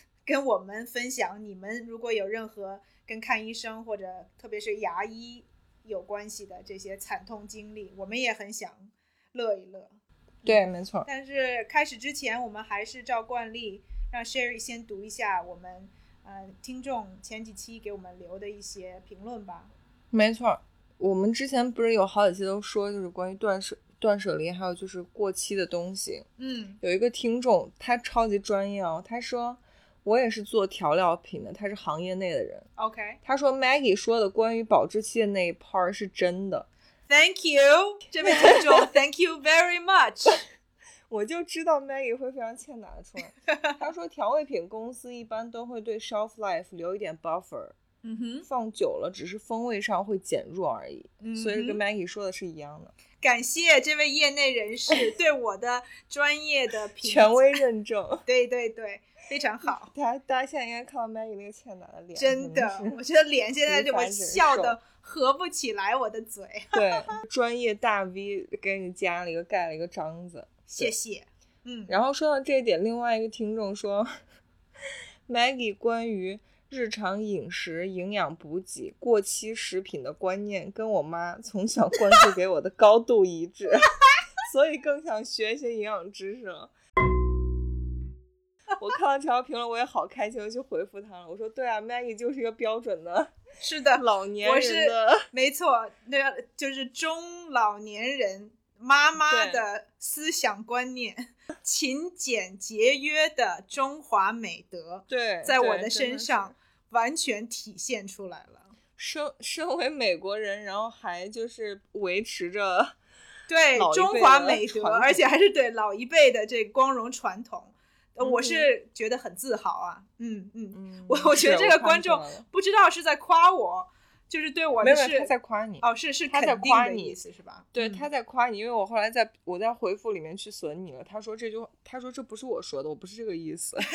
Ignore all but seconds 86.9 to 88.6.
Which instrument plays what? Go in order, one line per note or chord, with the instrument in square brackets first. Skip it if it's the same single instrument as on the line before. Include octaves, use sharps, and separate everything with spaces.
[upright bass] B1 E4 [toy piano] F#4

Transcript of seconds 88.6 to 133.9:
我看到这条评论，我也好开心，我就回复他了。我说：“对啊，Maggie 就是一个标准的 是的， 老年我是人的，没错，那个就是中老年人妈妈的思想观念，勤俭节约的中华美德，对，在我的身上完全体现出来了。身身为美国人，然后还就是维持着对中华美德，传而且还是对老一辈的这光荣传统，呃我嗯是觉得很自豪啊。嗯嗯，嗯，我我觉得这个观众不知道是在夸我，就是对我的是没有他在夸你，哦，是是他在夸你的意思是吧？对，嗯他在夸你，因为我后来在我在回复里面去损你了，他说这句话，他说这不是我说的，我不是这个意思，